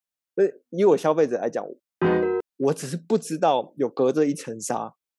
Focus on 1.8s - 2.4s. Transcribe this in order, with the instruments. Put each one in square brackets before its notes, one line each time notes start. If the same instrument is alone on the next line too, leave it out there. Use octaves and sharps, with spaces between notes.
[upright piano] F2 F3 G#3 B3 D#4 [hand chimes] F#4
[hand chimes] A#4